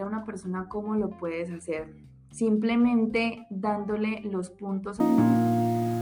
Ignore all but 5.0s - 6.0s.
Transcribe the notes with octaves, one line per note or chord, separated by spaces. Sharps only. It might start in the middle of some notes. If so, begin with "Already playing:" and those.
Already playing: F3 A#3 C#4 D#4
A#2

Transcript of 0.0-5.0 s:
a una persona, ¿cómo lo puedes hacer? simplemente dándole los puntos